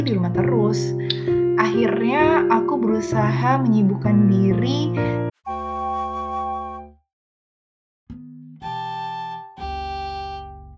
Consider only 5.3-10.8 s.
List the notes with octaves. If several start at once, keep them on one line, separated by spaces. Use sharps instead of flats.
D2 G5 C#6
D#3 B3
B2 E3 G4 A5
F#1 C#2 G4